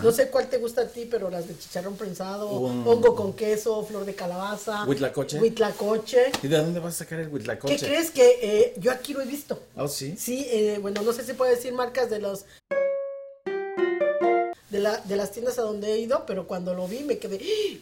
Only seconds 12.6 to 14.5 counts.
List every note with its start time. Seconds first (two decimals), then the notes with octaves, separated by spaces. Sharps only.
12.71 C#5
13.46 G4
13.77 F4 F#4
14.00 D5
14.21 F4 A#4 F5